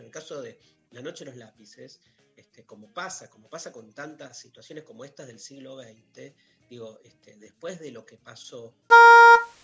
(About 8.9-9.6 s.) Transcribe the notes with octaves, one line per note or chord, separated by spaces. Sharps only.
A#4